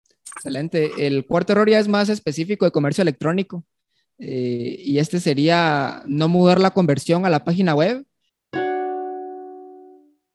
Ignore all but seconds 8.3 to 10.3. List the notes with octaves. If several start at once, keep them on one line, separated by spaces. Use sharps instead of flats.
D4 F#4 C#5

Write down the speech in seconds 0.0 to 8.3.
Excelente. El cuarto error ya es más específico de comercio electrónico. Eh, y este sería no mudar la conversión a la página web